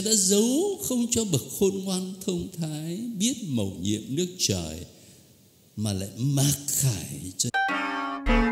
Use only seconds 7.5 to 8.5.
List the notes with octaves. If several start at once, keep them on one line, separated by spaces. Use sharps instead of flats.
G5
G2 G3 C#4
D#1 C#3 A3 A#3 B6 C7